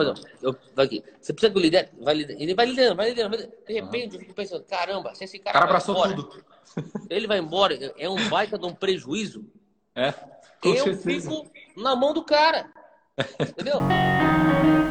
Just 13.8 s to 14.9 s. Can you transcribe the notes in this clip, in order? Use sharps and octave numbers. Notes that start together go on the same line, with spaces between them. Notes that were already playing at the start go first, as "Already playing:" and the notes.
Already playing: F#2 C#3
F#4
F2 D#3 D#4
C#4
D#4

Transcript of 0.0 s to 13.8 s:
fazer. Eu, aqui. Você precisa que eu lidere? Vai liderando. Ele vai liderando, vai liderando. De repente, eu fico pensando: caramba, se esse cara. cara abraçou embora, tudo. Ele vai embora, é um baita de um prejuízo. É. eu certeza. fico na mão do cara. Entendeu?